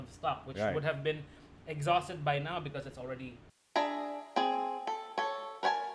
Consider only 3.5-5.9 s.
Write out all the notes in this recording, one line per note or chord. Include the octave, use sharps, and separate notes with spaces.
D4 G#4 E5 A#5
C4 G#4
A4
A4 C#5
A#4 B4 C#5 G#5 A5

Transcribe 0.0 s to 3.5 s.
of stock, which Right. would have been exhausted by now because it's already